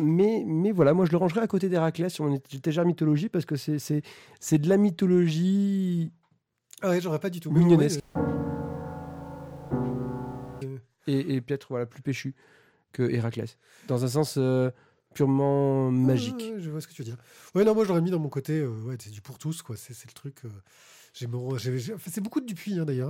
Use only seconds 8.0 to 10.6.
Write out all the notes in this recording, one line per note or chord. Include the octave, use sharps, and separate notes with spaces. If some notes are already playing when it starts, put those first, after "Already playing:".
F#1 E2 D3 A#3 C#4
C#2 B2 G3 B3